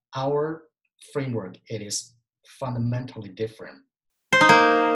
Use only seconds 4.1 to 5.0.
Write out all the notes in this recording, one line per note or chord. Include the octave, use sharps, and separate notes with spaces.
C5
D#4
A#3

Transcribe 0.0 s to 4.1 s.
our framework, it is fundamentally different